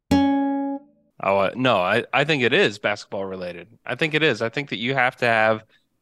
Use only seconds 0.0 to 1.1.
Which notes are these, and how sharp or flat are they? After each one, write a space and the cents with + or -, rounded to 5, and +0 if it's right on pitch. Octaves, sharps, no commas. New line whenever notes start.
C#4 +0